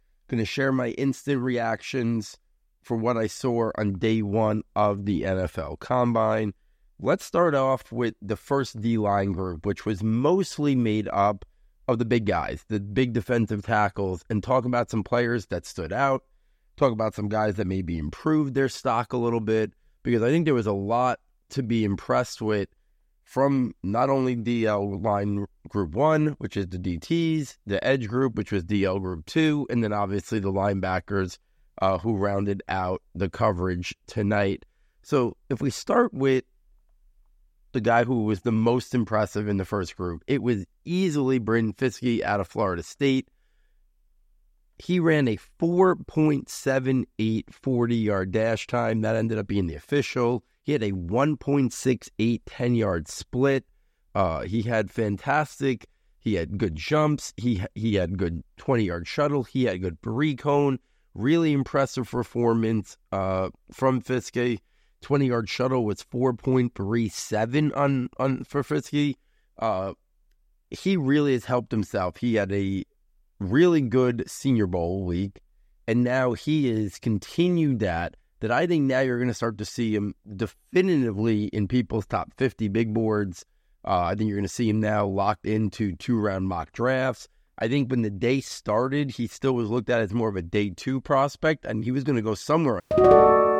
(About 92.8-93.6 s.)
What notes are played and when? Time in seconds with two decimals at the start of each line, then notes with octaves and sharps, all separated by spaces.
92.91 D#5
92.98 F#4
93.04 D5
93.11 A4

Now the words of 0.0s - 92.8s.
Going to share my instant reactions for what I saw on day one of the NFL Combine. Let's start off with the first D line group, which was mostly made up of the big guys, the big defensive tackles, and talk about some players that stood out, talk about some guys that maybe improved their stock a little bit, because I think there was a lot to be impressed with from not only DL line group one, which is the DTs, the edge group, which was DL group two, and then obviously the linebackers uh, who rounded out the coverage tonight. So if we start with the guy who was the most impressive in the first group. It was easily Braden Fiske out of Florida State. He ran a 4.78 40 yard dash time. That ended up being the official. He had a 1.68 10 yard split. Uh, he had fantastic. He had good jumps. He he had good 20 yard shuttle. He had good three cone. Really impressive performance uh, from Fiske. 20 yard shuttle was 4.37 on, on for Fiske. Uh, he really has helped himself. He had a really good Senior Bowl week, and now he has continued that. That I think now you're going to start to see him definitively in people's top 50 big boards. Uh, I think you're going to see him now locked into two round mock drafts. I think when the day started, he still was looked at as more of a day two prospect, and he was going to go somewhere